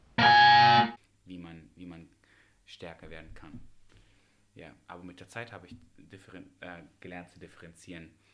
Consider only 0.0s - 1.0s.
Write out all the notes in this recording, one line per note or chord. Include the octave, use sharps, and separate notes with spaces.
A#3 G#5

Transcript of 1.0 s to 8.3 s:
wie man, wie man stärker werden kann. Ja, aber mit der Zeit habe ich äh, gelernt zu differenzieren,